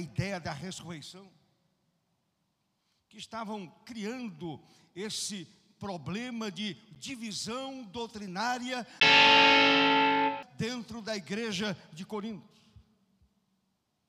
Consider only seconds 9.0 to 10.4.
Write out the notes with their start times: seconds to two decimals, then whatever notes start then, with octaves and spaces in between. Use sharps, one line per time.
9.02 C#4 A4